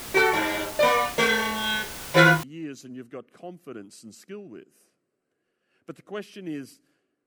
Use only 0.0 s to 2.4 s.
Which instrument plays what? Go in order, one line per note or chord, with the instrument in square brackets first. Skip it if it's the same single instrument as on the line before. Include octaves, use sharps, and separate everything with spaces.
[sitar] F#4 A4
G2
A#3 D5
G#3
D#3 F4 B4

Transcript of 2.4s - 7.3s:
years and you've got confidence and skill with. But the question is,